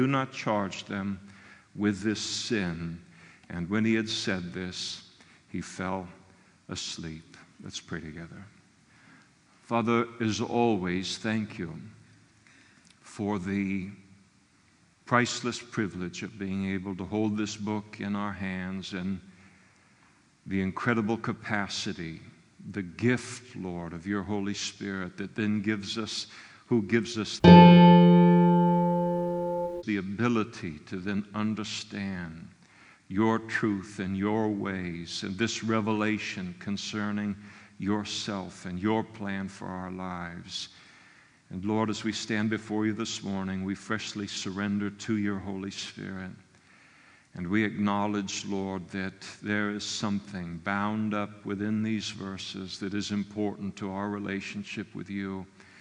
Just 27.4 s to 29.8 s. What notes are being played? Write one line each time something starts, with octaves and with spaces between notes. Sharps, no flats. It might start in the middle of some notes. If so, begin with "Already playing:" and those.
F3 A4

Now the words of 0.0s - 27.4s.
do not charge them with this sin. And when he had said this, he fell asleep. Let's pray together. Father, as always, thank you for the priceless privilege of being able to hold this book in our hands and the incredible capacity, the gift, Lord, of your Holy Spirit that then gives us, who gives us